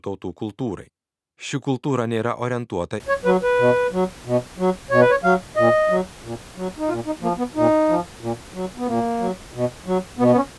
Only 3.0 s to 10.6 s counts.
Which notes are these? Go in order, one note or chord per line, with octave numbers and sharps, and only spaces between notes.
C#5
F#3 B4
B4
B2
F#3
B2
F#3
B2 C#5
B4
C#5
F#3 F5
A#2 D#5
F#3
A#2
F#3
D#4
A#2 F4
D#4
F3 A#3
B3
A#2 D#4
F3
A#2
F#3
B3
A#2 A#3
F#3
B2
F#3
B2 B3
B3
C#4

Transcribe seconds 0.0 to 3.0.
tautų kultūrai. Ši kultūra nėra orientuota